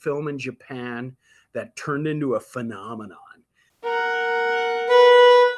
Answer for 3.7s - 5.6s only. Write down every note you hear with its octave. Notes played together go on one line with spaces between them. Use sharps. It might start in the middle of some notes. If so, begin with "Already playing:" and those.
A#4 F#5
B4